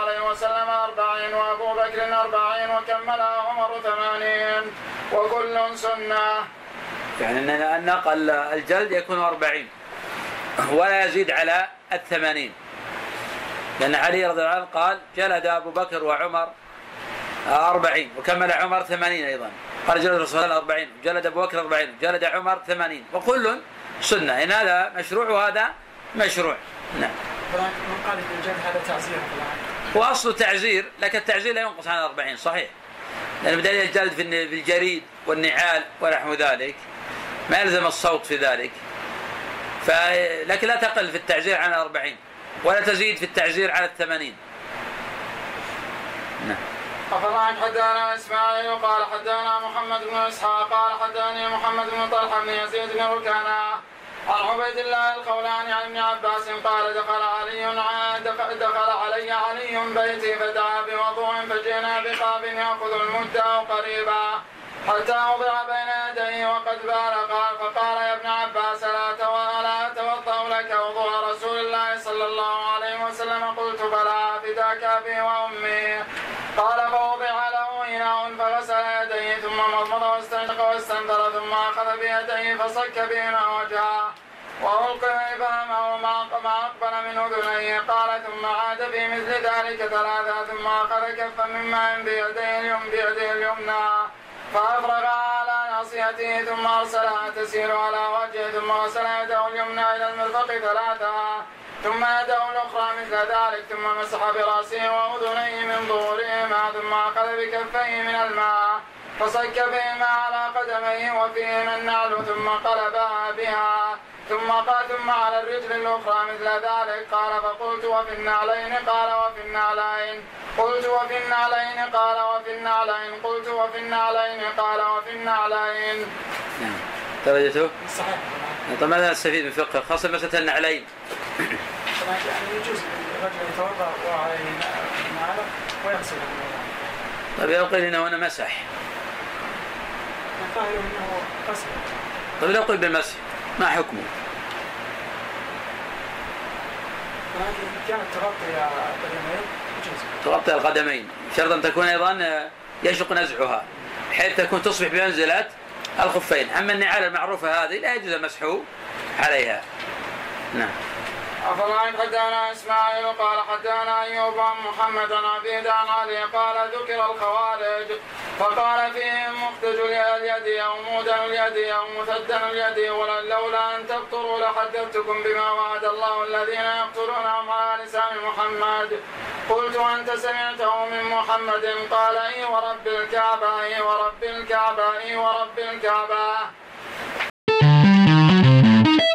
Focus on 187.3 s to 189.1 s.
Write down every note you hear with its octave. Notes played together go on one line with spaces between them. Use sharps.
A4
D3
G3
D#3
F#3
C3
A2
D#4
E5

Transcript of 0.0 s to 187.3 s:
عليه وسلم أربعين وأبو بكر أربعين وكملها عمر ثمانين وكل سنة. يعني أن أقل الجلد يكون أربعين ولا يزيد على الثمانين. لأن علي رضي الله عنه قال جلد أبو بكر وعمر أربعين وكمل عمر ثمانين أيضا. قال جلد الرسول الله أربعين جلد أبو بكر أربعين جلد عمر ثمانين. وكل سنة إن هذا مشروع وهذا مشروع. نعم. من قال الجلد هذا تعزير وأصل تعزير لكن التعزير لا ينقص عن الأربعين صحيح. لأن بدليل الجلد في الجريد والنعال ونحو ذلك. ما يلزم الصوت في ذلك. لكن لا تقل في التعزير عن الأربعين ولا تزيد في التعزير على الثمانين. نعم. أفضل حدانا إسماعيل قال حدانا محمد بن إسحاق قال حداني محمد بن طلحة بن يزيد بن ركانا عن عبيد الله الخولاني عن ابن عباس قال دخل علي دخل علي علي بيتي فدعا بوضوء فجئنا بقاب يأخذ المدة قريبا حتى وضع بين يديه وقد بال قال فقال يا ابن عباس لا اتوضا لك وضوء رسول الله صلى الله عليه وسلم قلت بلى فداك ابي وامي قال فوضع له اناء فغسل يديه ثم مضمض واستنشق واستنثر ثم اخذ بهما وجهه وألقي فهمه ما أقبل من أذنيه قال ثم عاد في مثل ذلك ثلاثة ثم أخذ كفا من ماء بيديه بيده اليمنى. فأفرغ على ناصيته ثم أرسلها تسير على وجهه ثم غسل يده اليمنى إلى المرفق ثلاثة ثم يده الأخرى مثل ذلك ثم مسح برأسه وأذنيه من ظهورهما ثم أخذ بكفيه من الماء. فصك بهما على قدميه وفيهما النعل ثم قلبها بها. ثم قال ثم على الرجل الأخرى مثل ذلك. قال فقلت وفي النعلين قال وفي النعلين. قلت وفي النعلين قال وفي النعلين. قلت وفي النعلين قال وفي النعلين. نعم. درجته؟ صحيح. طيب ماذا نستفيد من فقه؟ خاصة مسألة النعلين؟ يعني يجوز الرجل يتوضأ وعليه نعله ويغسل. طيب انه هنا مسح. الظاهر انه طيب لو قيل بالمسح ما حكمه؟ كانت تغطي القدمين. تغطي القدمين شرط أن تكون أيضا يشق نزعها. حيث تكون تصبح بمنزلة الخفين. أما النعال المعروفة هذه لا يجوز المسح عليها. نعم. أفلا حدانا إسماعيل قال حدانا أيوب عن محمد عن عبيد عن علي قال ذكر الخوارج. فقال فيهم مختج اليد أو مودن اليد أو مثدن اليد ولولا أن تبطروا لحدثتكم بما وعد الله الذين يقتلونهم على لسان محمد. قلت أنت سمعته من محمد. قال إي ورب الكعبة إي ورب الكعبة إي ورب الكعبة.